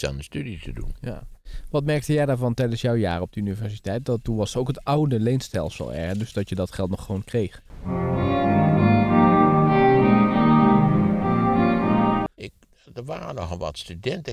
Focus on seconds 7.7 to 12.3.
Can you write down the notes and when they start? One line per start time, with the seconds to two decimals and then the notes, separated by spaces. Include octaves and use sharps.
7.83 F2 C3 F3
8.15 G2 G3 C#4 F4
8.45 G2 D#3 G#3
8.76 G#2 G3 A#3 F4
9.07 F3 A#3 D#4 G4
9.36 D#3 G3 A#3
9.67 C3 G3 C#4 G4
9.98 A#2 G#3 C4 D#4
10.28 D#3 G3 A#3 D#4 G4
10.59 C3 D#3 G#3
10.89 G2 F3 G#3
11.20 A#2 F3 C4 G4
11.51 G2 F3 A#3 C#4 F4
11.82 A#2 G#3 D#4 G4